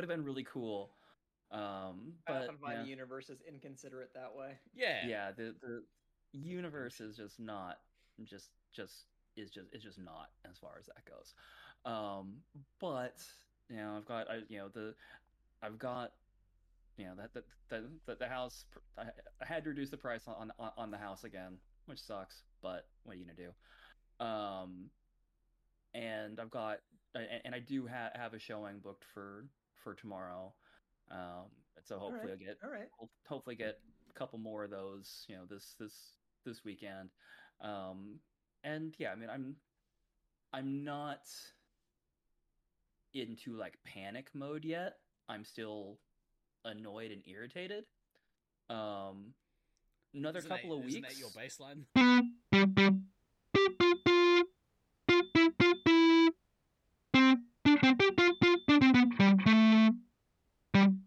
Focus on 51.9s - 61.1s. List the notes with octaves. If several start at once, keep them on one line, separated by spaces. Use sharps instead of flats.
C4
B3
G3
G3
G4
F4
F4
F4
E4
F4
E4
C4
D4
C4
G4
F4
F4
D4
C4
B3
G3
A3
G3